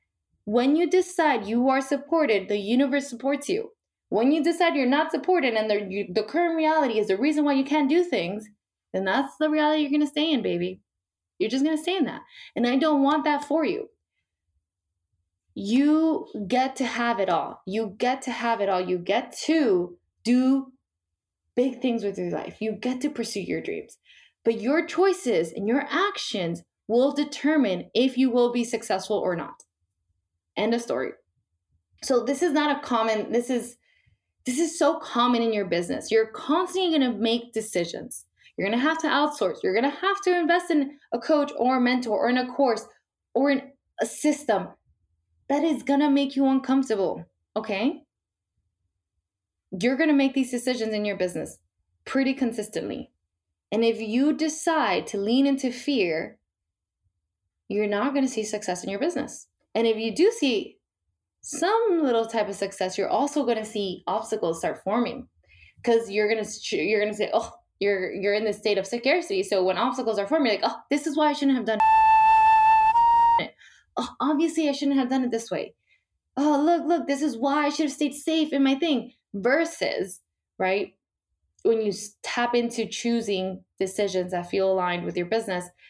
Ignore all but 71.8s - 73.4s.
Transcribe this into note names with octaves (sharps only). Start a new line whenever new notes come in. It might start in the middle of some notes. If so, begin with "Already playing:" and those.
Already playing: A5
A#5